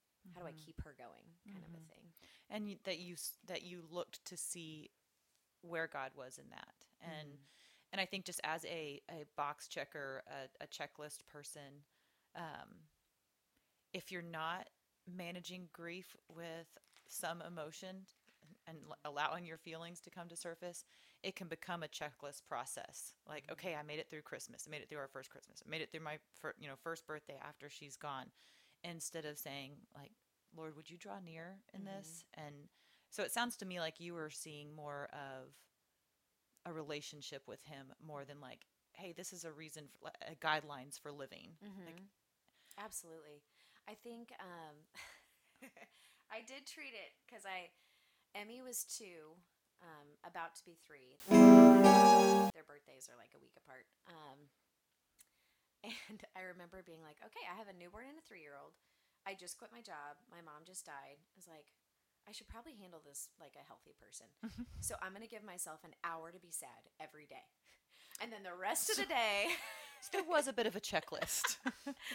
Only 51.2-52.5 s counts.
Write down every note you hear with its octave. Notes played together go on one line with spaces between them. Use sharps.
E2 G3 E4 C5
A#3 G4 C#5 G#5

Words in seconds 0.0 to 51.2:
how do I mm-hmm. keep her going, kind of a mm-hmm. thing. and you, that you that you looked to see where God was in that, and mm-hmm. and I think just as a a box checker, a, a checklist person, um, if you're not managing grief with some emotion and l- allowing your feelings to come to surface, it can become a checklist process. Like, okay, I made it through Christmas. I made it through our first Christmas. I made it through my fir- you know first birthday after she's gone. Instead of saying like, Lord, would you draw near in this? And so it sounds to me like you were seeing more of a relationship with Him more than like, hey, this is a reason, for, uh, guidelines for living. Like, Absolutely. I think um, I did treat it because I, Emmy was two, um, about to be three.